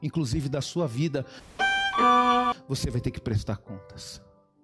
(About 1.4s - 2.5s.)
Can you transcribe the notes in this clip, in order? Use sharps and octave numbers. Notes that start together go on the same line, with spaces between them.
G5
B3 D6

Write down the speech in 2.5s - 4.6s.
você vai ter que prestar contas.